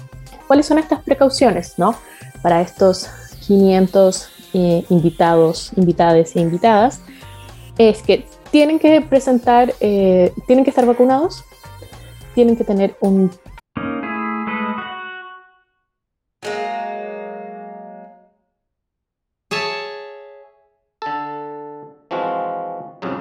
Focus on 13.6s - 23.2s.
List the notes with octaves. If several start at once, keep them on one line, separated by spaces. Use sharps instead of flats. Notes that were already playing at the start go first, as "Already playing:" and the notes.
A#3 C#4 D#4
A3 E4 G#4
G#3 A3 A4 B4 D#5
F#4 F#5
F#3 G#3 A#3
G#4 C#5 E5 A5
D3 A4
E3 F3 G#3 C4 F4 F#4
C2 F2 G#2 C#3 F#3